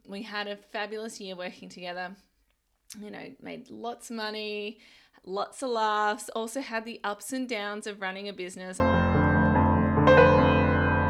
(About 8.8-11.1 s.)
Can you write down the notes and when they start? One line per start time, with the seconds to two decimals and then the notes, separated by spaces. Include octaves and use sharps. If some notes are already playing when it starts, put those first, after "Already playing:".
Already playing: F1 F2 C5
8.93 F1
9.15 D3
9.35 F1
9.55 F2
9.76 F1
9.97 D3
10.07 C5
10.17 F1 B4
10.38 F2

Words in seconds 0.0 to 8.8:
We had a fabulous year working together. You know, made lots of money, lots of laughs, also had the ups and downs of running a business.